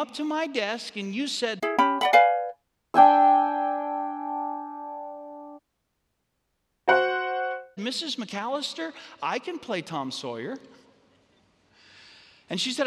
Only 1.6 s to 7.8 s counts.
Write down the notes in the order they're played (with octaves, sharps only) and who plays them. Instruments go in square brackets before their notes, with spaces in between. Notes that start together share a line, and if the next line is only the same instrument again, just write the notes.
[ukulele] E4 G#4
C#4 G4 B5
D5 F#5 B5
B4 D5 F5 G#5
[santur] D4 G5 G#5 E6
[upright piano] F#4 C5 F#5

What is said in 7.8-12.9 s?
Mrs. McAllister, I can play Tom Sawyer. And she said,